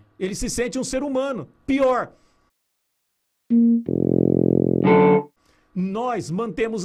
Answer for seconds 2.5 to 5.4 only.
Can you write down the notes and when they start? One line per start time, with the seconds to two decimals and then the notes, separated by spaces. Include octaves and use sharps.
3.51 A#3
3.87 F1
4.84 F#2 D3 A4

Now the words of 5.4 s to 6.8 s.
nós mantemos